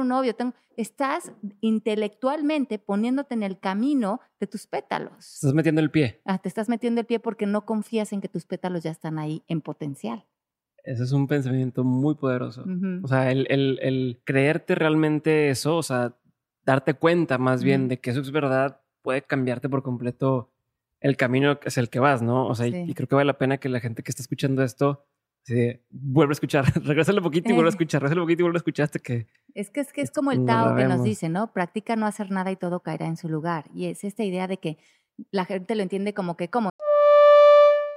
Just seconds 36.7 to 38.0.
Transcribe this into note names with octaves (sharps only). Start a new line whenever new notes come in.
D5